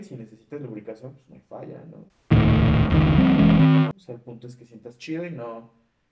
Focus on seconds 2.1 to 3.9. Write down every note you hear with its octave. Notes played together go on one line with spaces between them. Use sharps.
D#1 C#2 A2 D#3
F1 C#2 D#3
D2 F3 G3 C4
F1 E3 G#3 C#4
D#3 C4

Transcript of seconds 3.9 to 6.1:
O sea, el punto es que sientas chido y no,